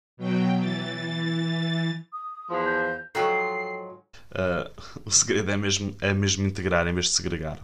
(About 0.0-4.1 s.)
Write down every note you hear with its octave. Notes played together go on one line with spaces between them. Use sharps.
B2 F#3 G5
E3 A6
D#6
E2 F3
G6
G#2 F3 F#3 A4 G5 C7